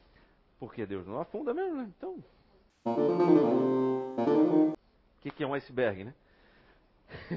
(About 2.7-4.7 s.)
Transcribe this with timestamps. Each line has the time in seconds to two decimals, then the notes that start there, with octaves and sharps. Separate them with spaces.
2.86 A#2
2.97 D3
3.08 F3
3.20 F3
3.28 D#3
3.35 D3
3.44 A#2
3.52 C3
4.18 A#2
4.27 D3
4.36 D#3
4.43 F3
4.51 D#3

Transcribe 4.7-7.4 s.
que, que é um iceberg, né?